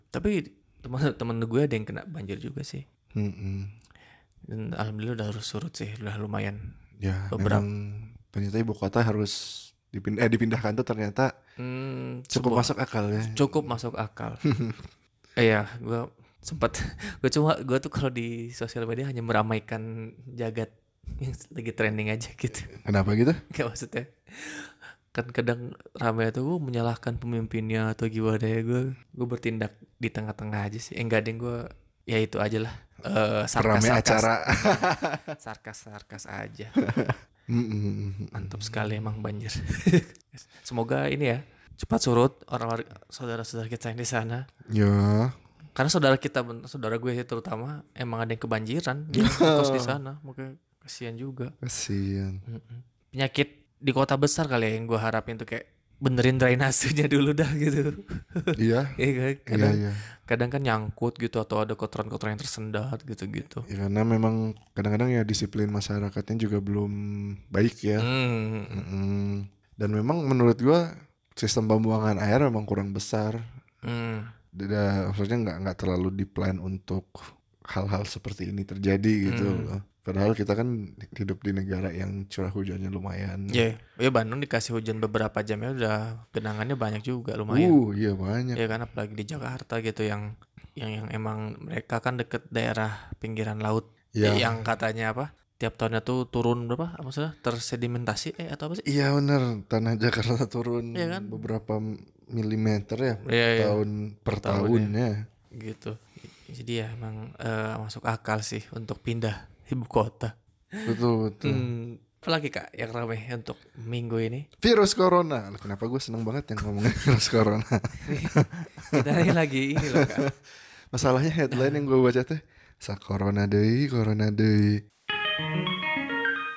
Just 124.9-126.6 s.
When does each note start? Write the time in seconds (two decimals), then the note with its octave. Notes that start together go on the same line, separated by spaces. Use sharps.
125.10 G#4
125.25 D#5
125.39 D#3
125.54 F#3
125.67 C#6
125.82 D#4
125.96 C#4
126.09 A#4
126.25 G6
126.36 D#6